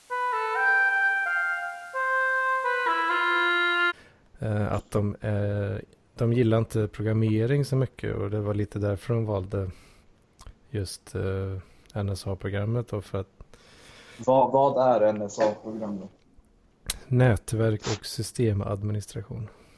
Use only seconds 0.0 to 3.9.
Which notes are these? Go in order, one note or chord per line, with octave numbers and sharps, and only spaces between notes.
B4
A4
G5
G5
F5
C5
B4
E4
F4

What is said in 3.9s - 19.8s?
eh, att de, eh, de gillar inte programmering så mycket och det var lite därför de valde just eh, NSA-programmet då för att Vad, vad är NSA-program då? nätverk och systemadministration.